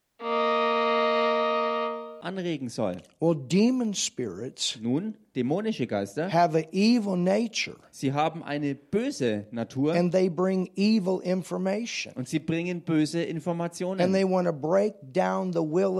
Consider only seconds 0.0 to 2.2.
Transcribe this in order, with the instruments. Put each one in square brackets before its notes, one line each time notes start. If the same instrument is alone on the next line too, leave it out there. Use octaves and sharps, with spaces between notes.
[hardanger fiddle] A#3 D#5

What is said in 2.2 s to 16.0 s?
anregen soll. Well, demon spirits Nun, dämonische Geister, have an evil nature sie haben eine böse Natur and they bring evil information. und sie bringen böse And Informationen. they want to break down the will